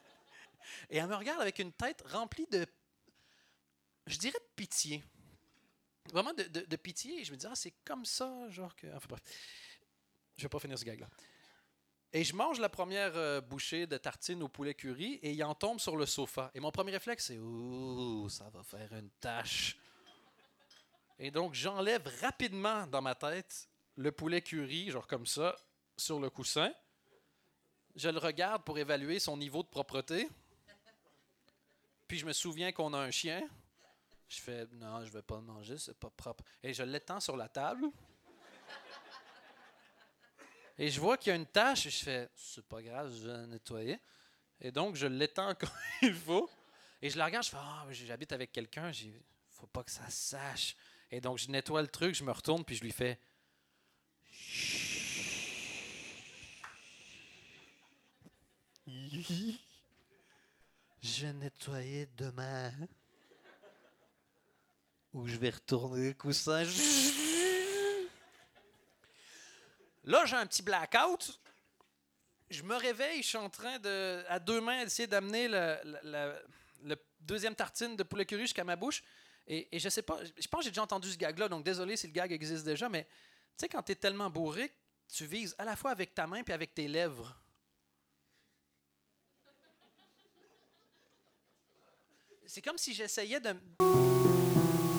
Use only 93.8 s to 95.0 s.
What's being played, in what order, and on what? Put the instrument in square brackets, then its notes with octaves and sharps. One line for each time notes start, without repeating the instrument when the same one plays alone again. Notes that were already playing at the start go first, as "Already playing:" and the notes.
Already playing: [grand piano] F3 [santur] F#4
[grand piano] C3
F3
E3